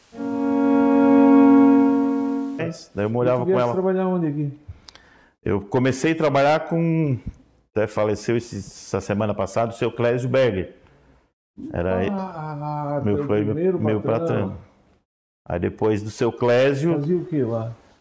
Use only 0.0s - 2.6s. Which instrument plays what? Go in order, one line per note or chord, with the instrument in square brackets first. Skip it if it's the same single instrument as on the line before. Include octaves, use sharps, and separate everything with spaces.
[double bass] A#3 C#4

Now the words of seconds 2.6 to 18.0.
Orleans. Daí eu morava com ela. trabalhar onde aqui? Eu comecei a trabalhar com. Até faleceu essa semana passada o seu Clésio Berger. Era ele- Ah, meu, teu foi primeiro meu patrão. Aí depois do seu Clésio, Fazia o que lá?